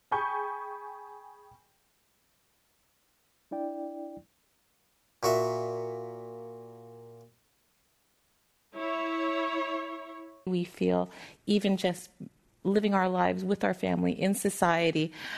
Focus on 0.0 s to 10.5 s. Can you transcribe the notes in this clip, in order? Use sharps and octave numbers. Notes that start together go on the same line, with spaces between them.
G#4 G5 G#5 B5 C#6 G6
D4 E4 D5 G5
A#2 F#4 E5
E4 C#5